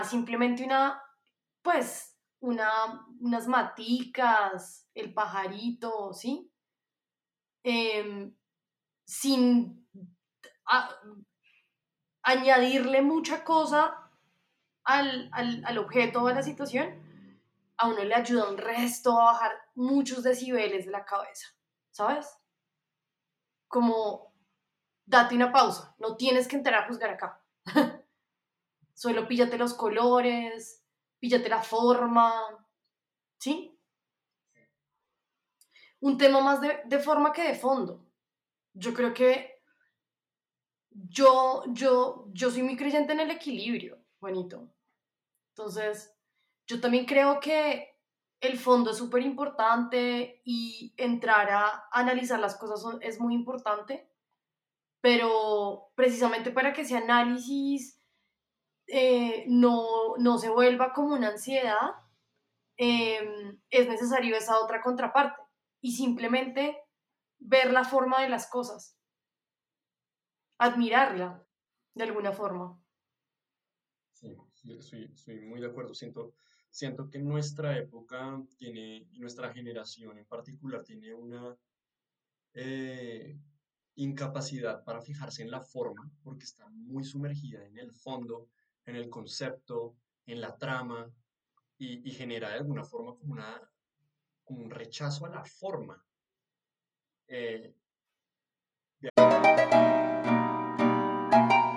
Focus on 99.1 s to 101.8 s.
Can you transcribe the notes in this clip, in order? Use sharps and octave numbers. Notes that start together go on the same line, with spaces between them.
B2 G3 A#3 D#4 B4 D#5
C#5 E5
D#5 G5
C#5 E5
B2 G3 A#3 D#4 E5 G#5
B2 G3 A#3 D#4
B2 G3 A#3 D#4
B2 A#3 D#4 E5 G#5
G5 A#5